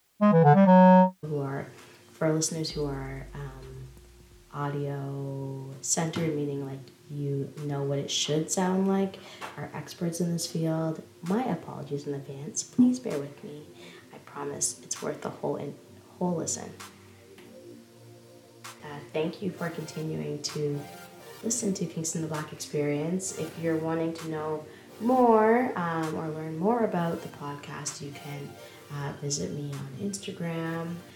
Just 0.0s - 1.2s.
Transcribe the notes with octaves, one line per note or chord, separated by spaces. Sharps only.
G#3
E3
D3
G3
F#3